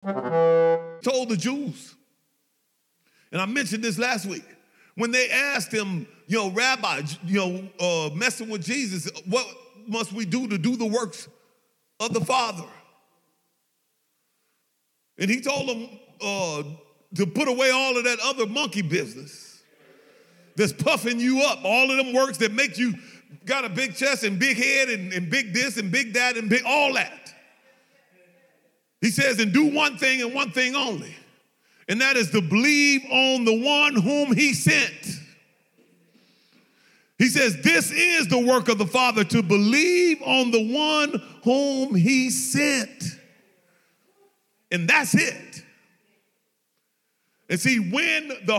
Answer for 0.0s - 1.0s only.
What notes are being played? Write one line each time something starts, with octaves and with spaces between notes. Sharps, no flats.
G3
C3
B2
E3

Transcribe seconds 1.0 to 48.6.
told the Jews, and I mentioned this last week, when they asked him, you know, Rabbi, you know, uh, messing with Jesus, what must we do to do the works of the Father? And he told them uh, to put away all of that other monkey business that's puffing you up, all of them works that make you got a big chest and big head and, and big this and big that and big all that. He says, and do one thing and one thing only, and that is to believe on the one whom he sent. He says, This is the work of the Father to believe on the one whom he sent. And that's it. And see, when the